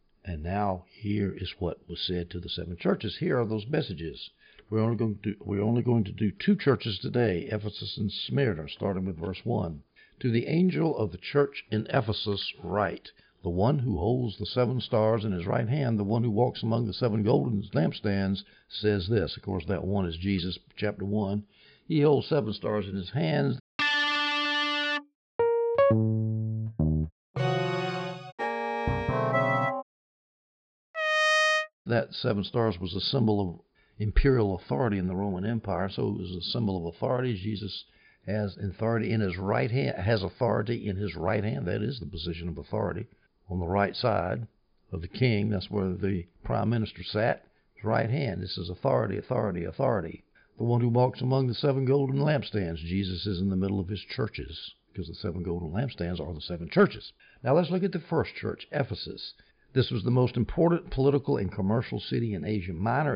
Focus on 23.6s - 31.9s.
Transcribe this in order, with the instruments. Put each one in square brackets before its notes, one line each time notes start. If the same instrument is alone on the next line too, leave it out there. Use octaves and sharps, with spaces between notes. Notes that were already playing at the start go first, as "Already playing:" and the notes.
[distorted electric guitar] D4 A5
[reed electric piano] A#4
C#5
A2
D#2
[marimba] C3 D#3 [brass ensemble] F3 [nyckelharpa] F#4 [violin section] C#5 F#5 D#6
[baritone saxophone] A#3 [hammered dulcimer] G#4 D5 G#5
[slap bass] B1 F#2 C3
[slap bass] B2 D3 F#3 [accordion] A3 C4
[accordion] C#3 E5 [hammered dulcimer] C4 C#5
[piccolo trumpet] D#5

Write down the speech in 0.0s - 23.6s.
And now here is what was said to the seven churches. Here are those messages. We're only going to do, we're only going to do two churches today, Ephesus and Smyrna, starting with verse one. To the angel of the church in Ephesus write, the one who holds the seven stars in his right hand, the one who walks among the seven golden lampstands, says this. Of course, that one is Jesus, chapter 1. He holds seven stars in his hands.